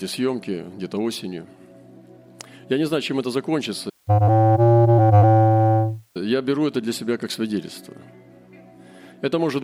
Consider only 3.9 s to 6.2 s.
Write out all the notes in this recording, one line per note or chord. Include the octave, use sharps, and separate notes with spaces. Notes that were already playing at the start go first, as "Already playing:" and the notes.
G#2
G#2
A2
A#2
A#2
A2
G#2
A2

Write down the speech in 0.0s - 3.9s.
съемки где-то осенью. Я не знаю, чем это закончится.